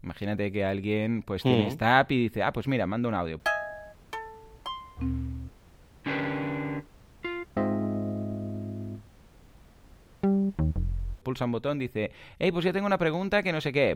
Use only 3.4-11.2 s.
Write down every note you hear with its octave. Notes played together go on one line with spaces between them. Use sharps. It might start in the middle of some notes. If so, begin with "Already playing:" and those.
D#5 E5 G#5
A4
C6
D2 A#2 C4
D3 C#4 D4 G4 A#4 B4
F4
G#2 G#3 C4 F4 D#5 E5
G3
D#2
F1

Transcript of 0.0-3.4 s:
Imagínate que alguien pues tiene mm. esta app y dice, ah, pues mira, manda un audio.